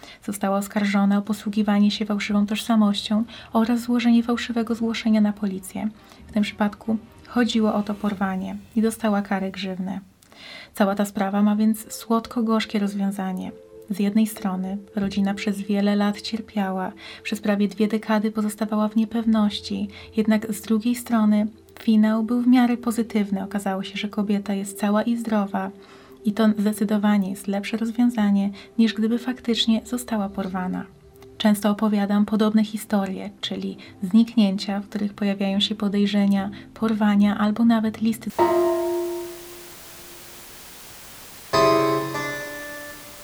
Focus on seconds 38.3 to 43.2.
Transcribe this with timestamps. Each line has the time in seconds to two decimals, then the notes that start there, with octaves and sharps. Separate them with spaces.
38.39 F4 E5 A#5
41.53 C#3 G3 E4 C5 D#6
42.14 D4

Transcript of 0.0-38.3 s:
Została oskarżona o posługiwanie się fałszywą tożsamością oraz złożenie fałszywego zgłoszenia na policję. W tym przypadku chodziło o to porwanie i dostała karę grzywny. Cała ta sprawa ma więc słodko-gorzkie rozwiązanie. Z jednej strony rodzina przez wiele lat cierpiała, przez prawie dwie dekady pozostawała w niepewności, jednak z drugiej strony Finał był w miarę pozytywny. Okazało się, że kobieta jest cała i zdrowa. I to zdecydowanie jest lepsze rozwiązanie, niż gdyby faktycznie została porwana. Często opowiadam podobne historie, czyli zniknięcia, w których pojawiają się podejrzenia, porwania albo nawet listy